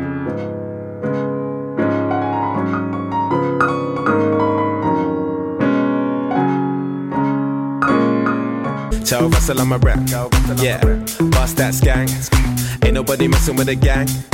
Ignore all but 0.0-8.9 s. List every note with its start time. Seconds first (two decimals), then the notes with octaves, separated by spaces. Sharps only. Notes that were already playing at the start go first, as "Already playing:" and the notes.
Already playing: F2 C#3 F3
0.25 G#2 F3 B3
1.02 C#3 G#3 B3
1.77 G#2 F3 G#3 C#4
2.11 F#5
2.22 G#5
2.33 A#5
2.43 B5
2.54 G#2 F#3 C#4 C#6
2.73 D#6
2.93 C#6
3.12 A#5
3.30 C#3 F3 B3 B5
3.61 D#6
3.68 C#6
3.96 C#6
4.06 G#2 D#3 A#3 C#4 D#6
4.32 C#6
4.40 B5
4.47 C#6
4.58 B5
4.82 F2 D#3 F#3 C#4 A#5
5.59 B2 G#3 C#4
6.31 F#5
6.35 C#3 F#3 C#4 G#5
7.12 C#3 G#3 C#4 A#5
7.82 D#6
7.87 A#2 G#3 C#4 C#6
8.26 D#6
8.64 C#3 G#3 C#4 C#6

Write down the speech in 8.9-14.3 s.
Tell Russell I'm a rap. Yeah. Bust that skank. Ain't nobody messing with a gang.